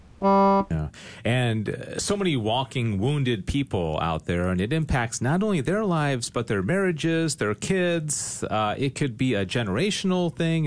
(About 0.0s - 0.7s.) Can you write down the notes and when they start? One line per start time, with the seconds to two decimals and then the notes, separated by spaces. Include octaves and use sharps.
0.23 G3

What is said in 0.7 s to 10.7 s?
Yeah. And uh, so many walking wounded people out there, and it impacts not only their lives, but their marriages, their kids. Uh, it could be a generational thing.